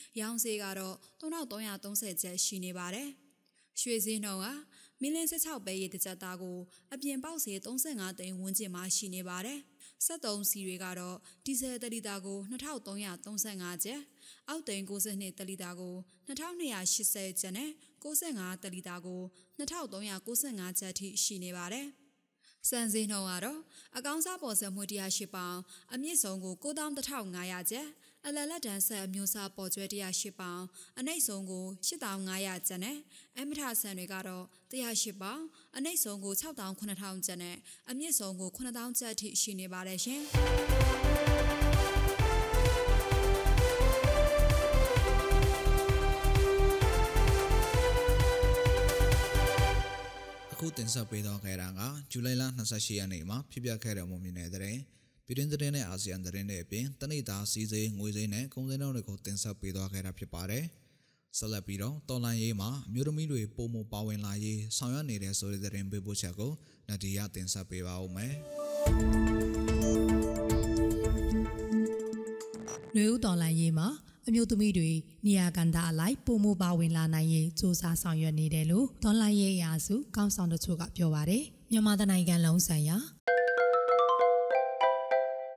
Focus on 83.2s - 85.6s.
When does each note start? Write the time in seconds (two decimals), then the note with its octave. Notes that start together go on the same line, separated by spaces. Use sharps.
83.27 B4 F5 G6
83.37 A6
83.48 G6
83.57 B4 F5 F6
83.73 E6
83.88 B4 E6
83.91 F5
83.99 D6
84.09 C6
84.19 B4 F5
84.51 C5 E5 G5
84.81 C5 E5 G5 B5
85.11 C5 E5 G5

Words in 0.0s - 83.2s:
ရောင်ဈေးကတော့3330ကျပ်ရှိနေပါတယ်။ ရွှေဈေးနှုန်းက မီလ16ပဲရေတစ်ကြက်သားကို အပြင်ပေါက်ဈေး35သိန်းဝန်းကျင်မှာရှိနေပါတယ်။ 73စီတွေကတော့ဒီဇယ်တလီတာကို2335ကျပ်၊ အောက်သိန်း62တလီတာကို 2280ကျပ်နဲ့ 65တလီတာကို 2395ကျပ်ထိရှိနေပါတယ်။ စံစည်းနှုန်းကတော့ အကောင်းစားပေါ်ဆက်မှု108ပေါင် အမြင့်ဆုံးကို9500ကျပ် အလလက်တန်းဆက်အမျိုးအစားပေါ်ကျွဲ108ပေါင် အနှိမ့်ဆုံးကို8500ကျပ်နဲ့ အမထဆန်တွေကတော့108ပေါင် အနှိမ့်ဆုံးကို6900ကျပ်နဲ့ အမြင့်ဆုံးကို9000ကျပ်ထိရှိနေပါတယ်ရှင် ခုတင်ဆက်ပေးတော့ခဲ့တာက ဇူလိုင်လ28ရက်နေ့မှာဖြစ်ပျက်ခဲ့တဲ့မုံမြင့်တဲ့တဲ့ ပြည်တွင်းသတင်းနဲ့အာဆီယံသတင်းတွေအပြင်တနိဒါစီစေးငွေစေးနဲ့ကုန်စည်နှုန်းတွေကိုတင်ဆက်ပေးသွားခဲ့တာဖြစ်ပါတယ်။ဆက်လက်ပြီးတော့တော်လန်ရေးမှာအမျိုးသမီးတွေပုံမပါဝင်လာရေးဆောင်ရွက်နေတဲ့ဆိုတဲ့သတင်းပေးပို့ချက်ကိုနဒီယာတင်ဆက်ပေးပါဦးမယ်။လူဦးတော်လန်ရေးမှာအမျိုးသမီးတွေ နေရာကန်တာအလိုက်ပုံမပါဝင်လာနိုင်ရေးစ조사ဆောင်ရွက်နေတယ်လို့ဒေါ်လာရေးရာစုကောင်းဆောင်တို့ကပြောပါတယ်မြန်မာနိုင်ငံလုံးဆိုင်ရာ